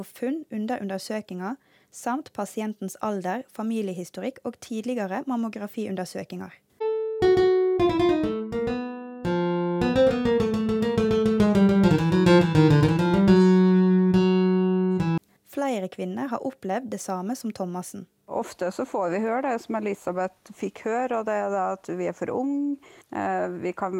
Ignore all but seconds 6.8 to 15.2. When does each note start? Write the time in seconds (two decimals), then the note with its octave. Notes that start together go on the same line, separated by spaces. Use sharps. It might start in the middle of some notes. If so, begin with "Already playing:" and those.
Already playing: A4
7.22 F#4
7.37 F#4
7.80 F4
7.89 E4
8.00 F4
8.09 D#4
8.23 A3
8.52 A#3
8.67 B3
9.25 F3
9.81 B3
9.96 C4
10.07 A#3
10.11 B3
10.25 A#3
10.40 A3
10.54 A3
10.69 A3
10.82 A#3
10.98 A3
11.11 A3
11.26 A3
11.40 G#3
11.55 G3
11.69 G3
11.84 F3
11.91 D#3
11.98 E3
12.12 F#3
12.26 F3
12.41 E3
12.55 D#3
12.70 D3
12.83 D#3
12.88 E3
12.99 F3
13.14 G3
13.28 F#3
14.14 F#3
15.00 E3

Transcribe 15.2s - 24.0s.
Flere kvinner har opplevd det samme som Thomassen. Ofte så får vi høre det som Elisabeth fikk høre, og det er at vi er for unge, eh, vi kan